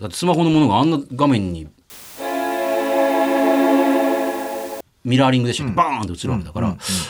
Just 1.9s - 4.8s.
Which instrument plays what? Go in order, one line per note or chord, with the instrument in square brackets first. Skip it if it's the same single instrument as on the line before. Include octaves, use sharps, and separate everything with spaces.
[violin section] A3 C#4 E4 F4 C#5 G#5